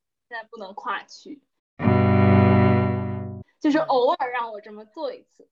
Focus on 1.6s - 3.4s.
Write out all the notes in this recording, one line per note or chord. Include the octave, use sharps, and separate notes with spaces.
G2 B2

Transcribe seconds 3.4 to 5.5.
就是偶尔让我这么做一次。